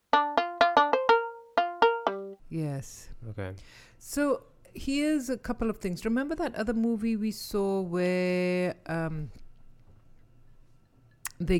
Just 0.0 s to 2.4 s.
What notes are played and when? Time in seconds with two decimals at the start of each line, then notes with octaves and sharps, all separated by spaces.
0.13 D4
0.37 F4
0.61 F4
0.77 D4
0.93 C5
1.09 A#4
1.58 F4
1.82 A#4
2.07 G3